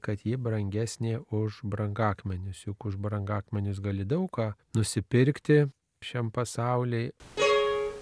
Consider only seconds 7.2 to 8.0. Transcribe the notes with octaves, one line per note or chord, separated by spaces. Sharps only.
G#4 A#4 C#5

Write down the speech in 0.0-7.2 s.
kad ji brangesnė už brangakmenius, juk už brangakmenius gali daug ką nusipirkti šiam pasauliai,